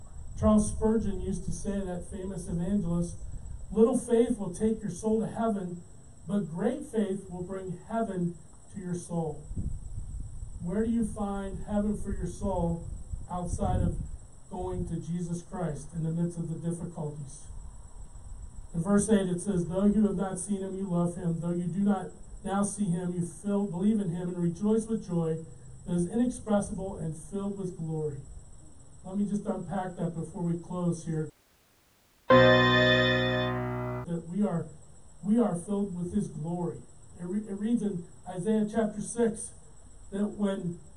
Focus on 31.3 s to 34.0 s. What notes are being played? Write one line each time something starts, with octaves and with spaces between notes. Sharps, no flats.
B1 B2 C5 D#5 A6